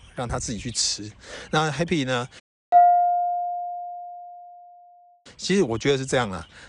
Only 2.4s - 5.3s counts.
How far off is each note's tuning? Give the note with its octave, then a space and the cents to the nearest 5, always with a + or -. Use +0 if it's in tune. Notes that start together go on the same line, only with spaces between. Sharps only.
F5 +20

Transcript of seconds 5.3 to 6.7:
其实我觉得是这样啊。